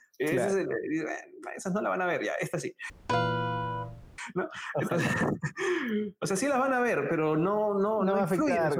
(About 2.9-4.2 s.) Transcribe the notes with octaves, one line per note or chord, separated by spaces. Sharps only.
A#2 E3 B4 F5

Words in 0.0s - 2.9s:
Esas no la van a ver ya, esta sí.